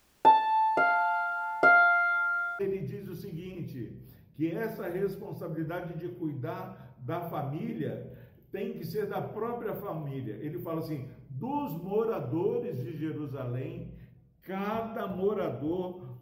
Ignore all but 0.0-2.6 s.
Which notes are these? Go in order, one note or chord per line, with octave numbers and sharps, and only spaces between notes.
A5
F5
F5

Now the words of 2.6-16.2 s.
ele diz o seguinte, que essa responsabilidade de cuidar da família tem que ser da própria família. Ele fala assim: dos moradores de Jerusalém, cada morador